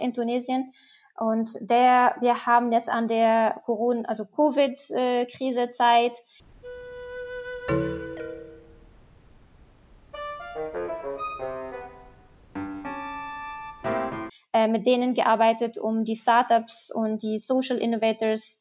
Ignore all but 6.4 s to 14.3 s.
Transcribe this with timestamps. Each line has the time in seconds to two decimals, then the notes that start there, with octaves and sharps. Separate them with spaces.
6.63 B4
7.68 D#2 C#3 F3 E4 A4 C#5
8.17 A#4 D#5
10.13 D5
10.40 F5
10.55 D#3
10.73 F2
10.88 E4
11.02 C#3
11.17 D#6
11.39 C3
11.72 B3
12.55 G2
12.85 C#4 A5 D6
13.84 A2 A3 A#3 C4 E4 G4
14.12 A2 C6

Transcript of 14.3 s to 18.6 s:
äh, mit denen gearbeitet, um die Startups und die Social Innovators,